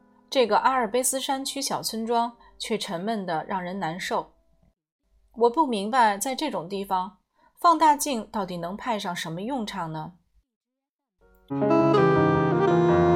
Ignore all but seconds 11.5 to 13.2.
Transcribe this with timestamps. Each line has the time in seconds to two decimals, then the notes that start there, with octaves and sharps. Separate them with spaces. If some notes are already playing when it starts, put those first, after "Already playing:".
Already playing: C#3
11.61 G#3
11.70 E4
11.80 C#3
11.93 G#4
11.98 E3 G4
12.15 G#2
12.34 G#2
12.52 A#3 F4
12.60 G4
12.67 E3 F4
12.88 F2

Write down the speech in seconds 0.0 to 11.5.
这个阿尔卑斯山区小村庄却沉闷得让人难受。我不明白，在这种地方，放大镜到底能派上什么用场呢？